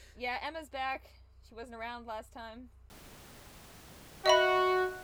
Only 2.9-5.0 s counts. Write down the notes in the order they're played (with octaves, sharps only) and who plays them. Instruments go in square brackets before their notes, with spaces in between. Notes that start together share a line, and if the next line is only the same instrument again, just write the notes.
[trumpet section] F#4 [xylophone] D#5 E5 B5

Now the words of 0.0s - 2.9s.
yeah, Emma's back. She wasn't around last time.